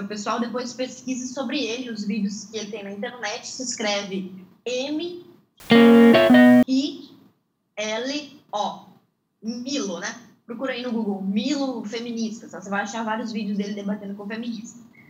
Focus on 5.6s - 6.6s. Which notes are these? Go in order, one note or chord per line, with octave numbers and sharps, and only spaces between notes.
A#3 C#4
F4 C#5 E5
B3 D#5